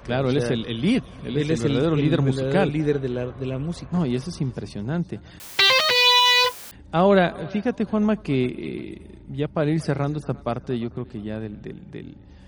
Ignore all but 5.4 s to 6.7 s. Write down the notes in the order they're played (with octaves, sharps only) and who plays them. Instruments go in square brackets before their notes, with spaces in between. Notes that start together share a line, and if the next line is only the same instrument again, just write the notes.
[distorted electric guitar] G4
C5
D#5
B4